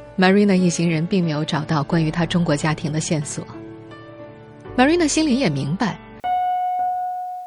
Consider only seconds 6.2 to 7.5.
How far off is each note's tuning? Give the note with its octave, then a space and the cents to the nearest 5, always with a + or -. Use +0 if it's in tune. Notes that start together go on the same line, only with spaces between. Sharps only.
F#5 -30
F#5 -30